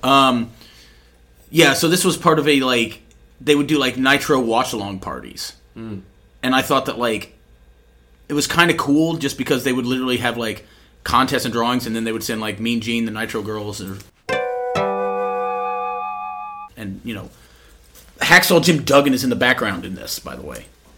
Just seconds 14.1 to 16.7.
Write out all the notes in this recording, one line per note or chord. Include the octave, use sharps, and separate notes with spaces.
B4 C5 D5 F#5
G3 E5 G#5 D6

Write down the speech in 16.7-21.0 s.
and you know, Hacksaw Jim Duggan is in the background in this, by the way,